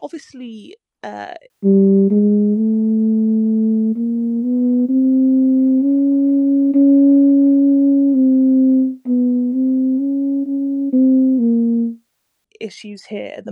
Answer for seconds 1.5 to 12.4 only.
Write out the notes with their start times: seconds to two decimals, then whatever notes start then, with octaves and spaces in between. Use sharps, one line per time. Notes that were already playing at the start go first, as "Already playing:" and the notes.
1.64 G3
2.10 G#3
2.57 A3
3.96 A#3
4.43 B3
4.89 C4
5.82 C#4
6.74 C#4
8.14 C4
9.07 B3
9.53 C4
10.00 C#4
10.46 C#4
10.93 C4
11.39 A#3